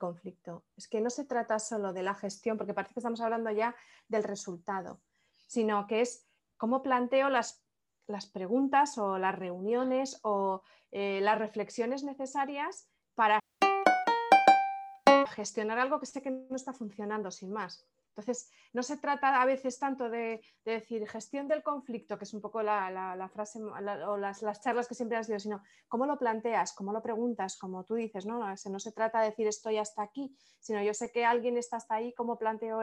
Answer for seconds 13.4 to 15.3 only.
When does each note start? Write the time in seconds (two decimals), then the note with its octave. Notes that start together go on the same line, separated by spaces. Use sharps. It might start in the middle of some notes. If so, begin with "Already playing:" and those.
13.62 G4
13.86 F#5
14.07 A#4
14.32 G5
14.48 G5
15.07 C#4